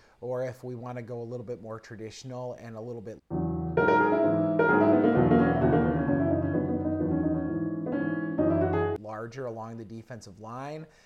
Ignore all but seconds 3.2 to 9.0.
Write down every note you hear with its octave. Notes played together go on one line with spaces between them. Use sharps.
E2 C#3 F#3
G#2 F#3 A#4
A#4
G#4
E4
G#2 E3
A#4
G#2 F#3 G#4
E4
B3
A#3
E2 B2 F#3 B3
A#3
C#4
B3
E4
D#2 C#3 E3 F#4
A#3
B3
C#4
F#2 C#3 E3 C#4
E4
D#4
C#4
F#2 D#3 F#3 B3
B3
D#4
E2 D#3 F#3 B3
C#4
D#4
C#4
G#2 E3
B3
G#2 E3 C#4
F#2 E3 D#4
E4
F#4
G#4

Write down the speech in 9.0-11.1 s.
larger along the defensive line.